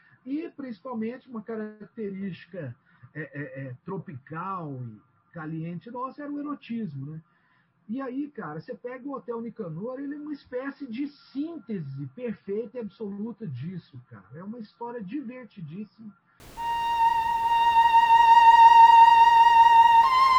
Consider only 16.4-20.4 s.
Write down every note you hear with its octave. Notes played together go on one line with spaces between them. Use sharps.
A#5
A#5
C6